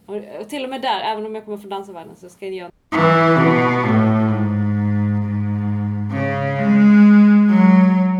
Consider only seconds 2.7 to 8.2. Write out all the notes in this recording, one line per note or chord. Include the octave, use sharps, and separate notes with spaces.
E3
B2
A2
G#2
G#2
C#3
G#3
F#3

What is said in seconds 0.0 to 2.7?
Och, och till och med där, även om jag kommer från dansarvärlden så ska jag